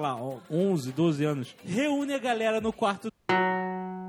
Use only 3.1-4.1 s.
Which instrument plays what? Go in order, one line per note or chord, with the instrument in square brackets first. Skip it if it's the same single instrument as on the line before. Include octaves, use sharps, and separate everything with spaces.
[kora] F#3